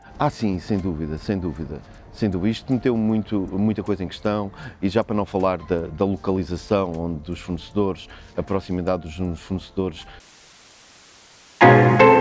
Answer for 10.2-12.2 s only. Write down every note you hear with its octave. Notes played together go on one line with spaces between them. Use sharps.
G#2 B2 C#4 F4 G#5 A#5
C4 A4 C5